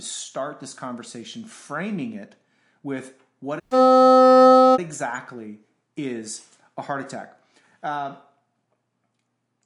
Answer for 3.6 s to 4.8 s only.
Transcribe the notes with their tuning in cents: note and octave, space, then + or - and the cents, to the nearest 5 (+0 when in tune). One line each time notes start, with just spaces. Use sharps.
C4 -25